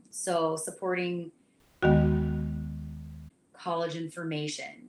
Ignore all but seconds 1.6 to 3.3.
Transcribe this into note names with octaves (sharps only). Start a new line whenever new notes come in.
D#2 D#3 G#3 B3 F#4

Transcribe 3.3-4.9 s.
collagen formation.